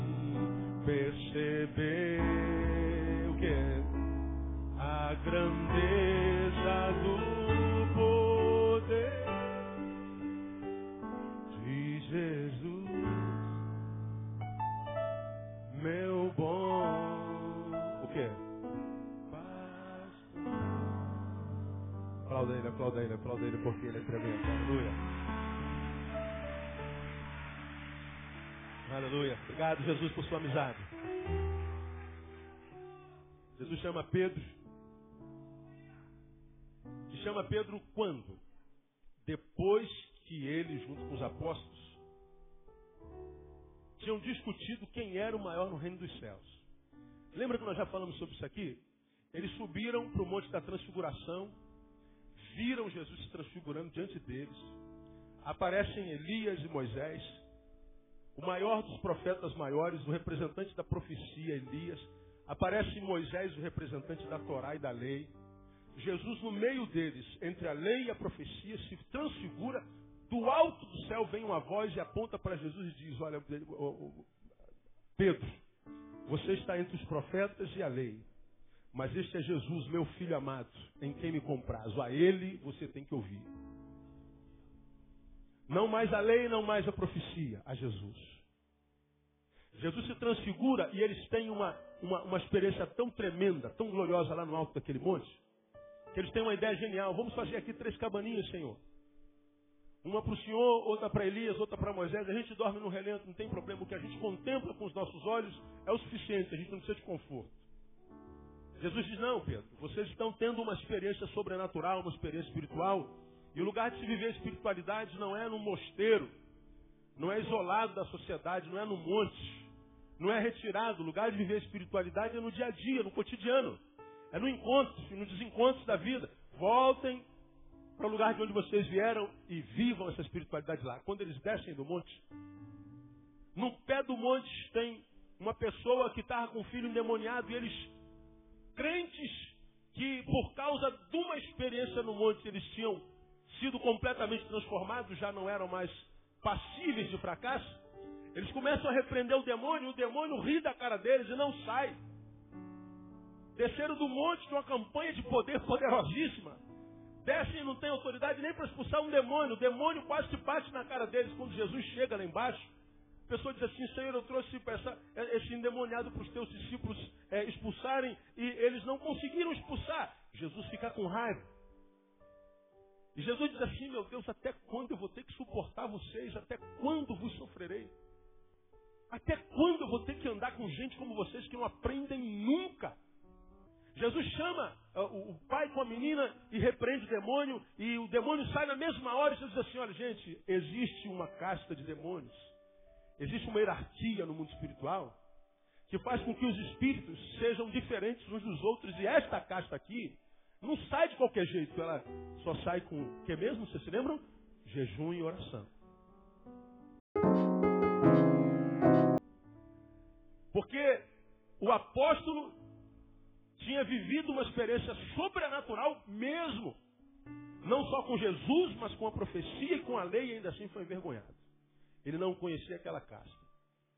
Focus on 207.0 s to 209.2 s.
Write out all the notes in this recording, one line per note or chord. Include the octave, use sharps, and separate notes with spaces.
G#4
F#3 C4 D#4 A4
G#4
G#4
C#3 E3 C4 D#4
C3 E3 C4 D#4 F#4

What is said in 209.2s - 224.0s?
Porque o apóstolo tinha vivido uma experiência sobrenatural mesmo. Não só com Jesus, mas com a profecia e com a lei, e ainda assim foi envergonhado. Ele não conhecia aquela casta.